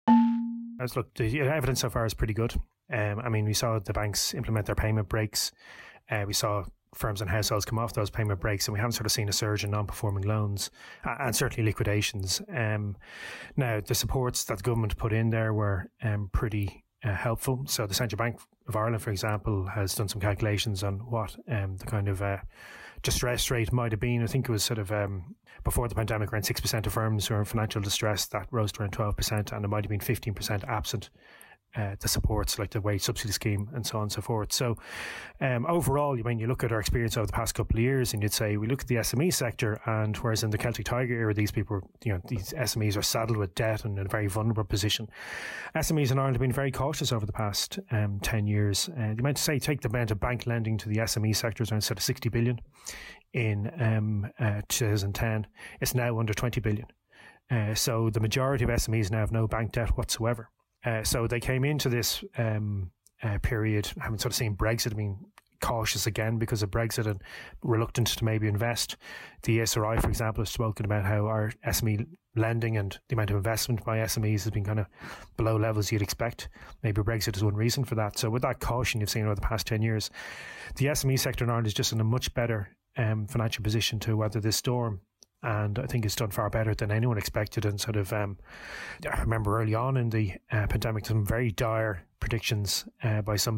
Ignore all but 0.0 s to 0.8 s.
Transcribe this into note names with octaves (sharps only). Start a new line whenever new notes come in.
A#3